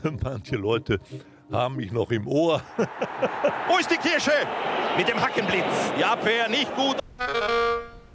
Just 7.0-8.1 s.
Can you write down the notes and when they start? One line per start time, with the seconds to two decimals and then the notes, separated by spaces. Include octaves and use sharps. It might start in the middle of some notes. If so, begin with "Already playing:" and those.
7.20 B3
7.27 C#3
7.34 A#3
7.41 G#3
7.47 A#3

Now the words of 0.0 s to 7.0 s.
Manche Leute haben mich noch im Ohr. Wo ist die Kirsche? Mit dem Hackenblitz. Die Abwehr nicht gut